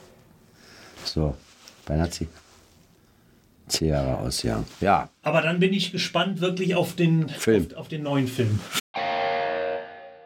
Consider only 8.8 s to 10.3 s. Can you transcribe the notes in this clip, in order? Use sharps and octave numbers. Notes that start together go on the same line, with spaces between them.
A#4 C#5 F5 G5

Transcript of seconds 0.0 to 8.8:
So. Bernazzi. Zehn Jahre aus, ja. Ja. Aber dann bin ich gespannt wirklich auf den, Film. Auf, auf den neuen Film.